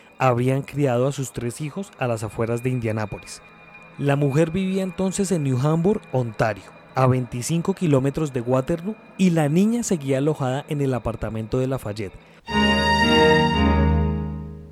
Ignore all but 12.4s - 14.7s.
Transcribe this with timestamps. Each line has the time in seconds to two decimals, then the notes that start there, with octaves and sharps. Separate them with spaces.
12.50 D#2 C#3 G#3 A#5
13.01 F#2 D#3 A#3
13.53 D#2 C#3 G#3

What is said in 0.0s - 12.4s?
habían criado a sus tres hijos a las afueras de Indianápolis. La mujer vivía entonces en New Hamburg, Ontario, a 25 kilómetros de Waterloo, y la niña seguía alojada en el apartamento de Lafayette,